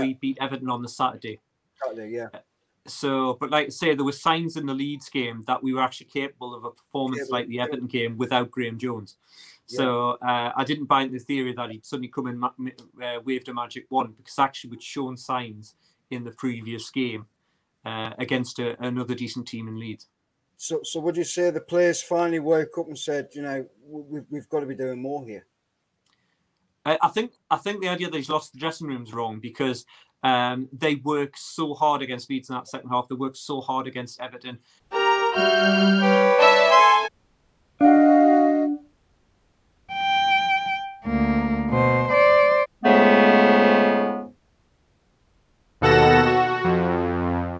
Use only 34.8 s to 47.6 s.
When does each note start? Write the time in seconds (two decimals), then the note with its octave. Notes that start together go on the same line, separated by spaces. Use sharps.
34.93 G4 A#4 A#5
35.33 G3 F#4 E5 F6 G6
36.02 G4 B4 C#5
36.38 D5 E5 A5
36.71 A4 G#5 C6
37.81 D4 F#4 D#5 F5 F#5
39.94 G5
41.05 D2 A#3
41.69 B2 C5
42.09 C5 D5
42.84 F2 G#2 C#3 G#3 A3 B3
45.81 D#2 B2 A4 F#5 A#6 E7
46.26 F#4
46.64 F2